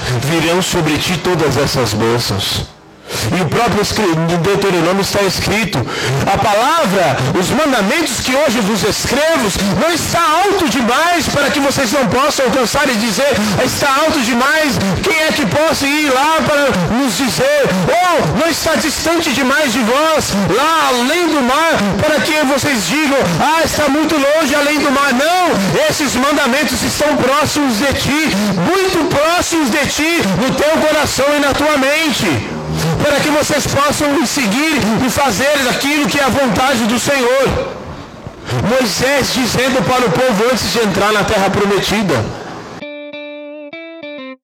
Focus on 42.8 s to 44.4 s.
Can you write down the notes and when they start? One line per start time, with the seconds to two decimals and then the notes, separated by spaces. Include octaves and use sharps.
42.82 D4
43.13 D4
43.73 E4
44.03 D4
44.18 C4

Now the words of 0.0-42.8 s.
virão sobre ti todas essas bênçãos. E o próprio Deuteronômio está escrito: a palavra, os mandamentos que hoje vos escrevo, não está alto demais para que vocês não possam alcançar e dizer, está alto demais, quem é que possa ir lá para nos dizer, ou não está distante demais de vós, lá além do mar, para que vocês digam, ah, está muito longe além do mar. Não, esses mandamentos estão próximos de ti, muito próximos de ti, no teu coração e na tua mente para que vocês possam seguir e fazer aquilo que é a vontade do Senhor. Moisés dizendo para o povo antes de entrar na terra prometida.